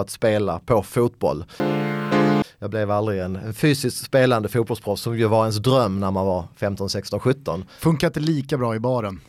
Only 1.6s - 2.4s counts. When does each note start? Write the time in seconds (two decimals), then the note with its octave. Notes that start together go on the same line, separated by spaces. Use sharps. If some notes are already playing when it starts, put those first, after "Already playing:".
Already playing: D3 G#3 D4 F4 C5
2.11 D3 G#3 D4 F4 C5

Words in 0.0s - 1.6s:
att spela på fotboll.